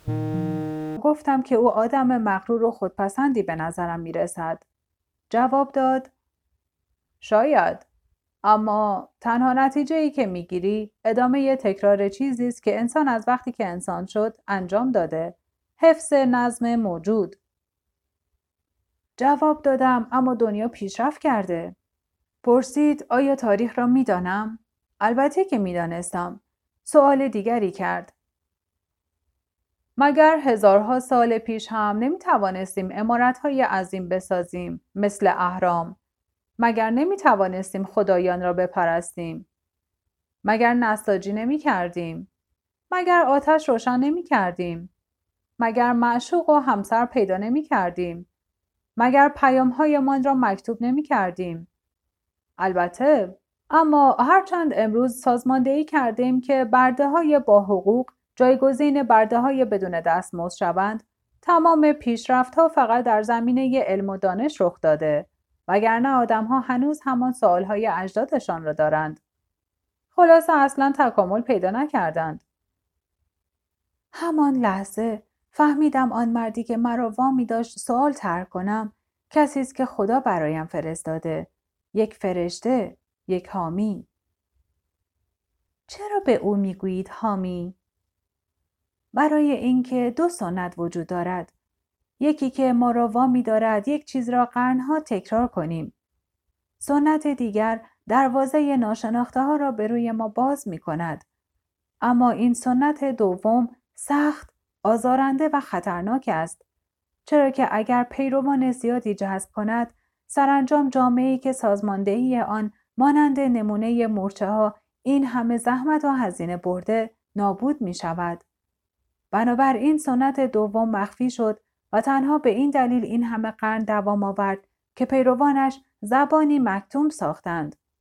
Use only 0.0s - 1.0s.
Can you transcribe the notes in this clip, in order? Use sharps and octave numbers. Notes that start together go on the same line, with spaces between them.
A#2 D#3
F3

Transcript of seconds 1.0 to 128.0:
گفتم که او آدم مغرور و خودپسندی به نظرم می رسد. جواب داد شاید اما تنها نتیجه ای که می‌گیری ادامه تکرار چیزی است که انسان از وقتی که انسان شد انجام داده. حفظ نظم موجود. جواب دادم اما دنیا پیشرفت کرده. پرسید آیا تاریخ را می‌دانم؟ البته که می‌دانستم. سوال دیگری کرد. مگر هزارها سال پیش هم نمی توانستیم امارت های عظیم بسازیم مثل اهرام؟ مگر نمی توانستیم خدایان را بپرستیم؟ مگر نساجی نمی کردیم مگر آتش روشن نمی کردیم مگر معشوق و همسر پیدا نمی کردیم مگر پیام هایمان را مکتوب نمی کردیم البته اما هرچند امروز سازماندهی کردیم که برده های با حقوق جایگزین برده های بدون دستمزد شوند تمام پیشرفت ها فقط در زمینه علم و دانش رخ داده. وگرنه آدم ها هنوز همان سوال های اجدادشان را دارند. خلاصه اصلا تکامل پیدا نکردند. همان لحظه فهمیدم آن مردی که مرا وامی داشت سوال تر کنم کسی است که خدا برایم فرستاده. یک فرشته یک حامی. چرا به او می‌گویید حامی؟ برای اینکه دو سنت وجود دارد. یکی که ما را وامی دارد یک چیز را قرنها تکرار کنیم سنت دیگر دروازه ناشناخته ها را به روی ما باز می کند. اما این سنت دوم سخت، آزارنده و خطرناک است. چرا که اگر پیروان زیادی جذب کند، سرانجام جامعه‌ای که سازماندهی آن مانند نمونه مورچه ها این همه زحمت و هزینه برده نابود می شود. بنابراین سنت دوم مخفی شد و تنها به این دلیل این همه قرن دوام آورد که پیروانش زبانی مکتوم ساختند.